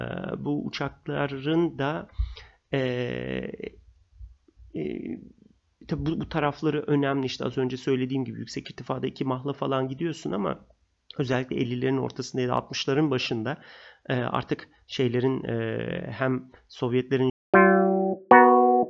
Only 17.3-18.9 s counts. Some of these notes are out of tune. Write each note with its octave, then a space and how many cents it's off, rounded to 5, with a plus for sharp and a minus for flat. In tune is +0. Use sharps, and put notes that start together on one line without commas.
G3 -40 F4 +0
B3 +0 F#4 +0 A#4 +35